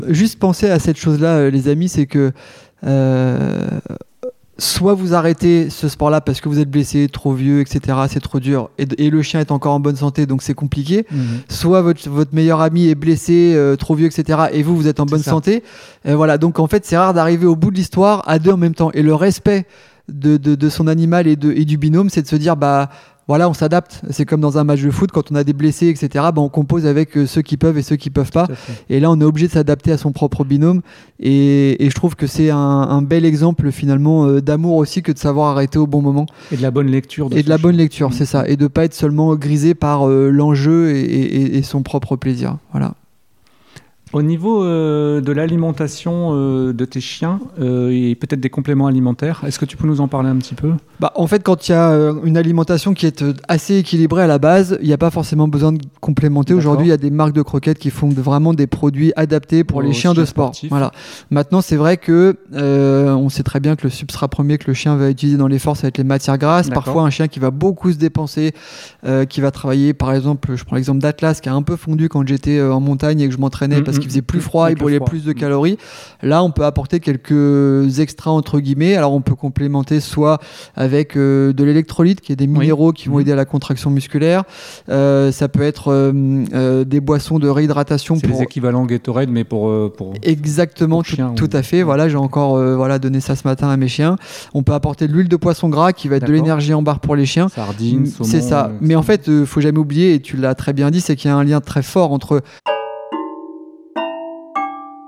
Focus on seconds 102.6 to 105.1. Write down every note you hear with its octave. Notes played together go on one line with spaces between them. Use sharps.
A4 C#5 D5 G#5 A#5 B5
D#4 E4 F#4
C#4 E4 E5 A#5 B5
D4 G5 D6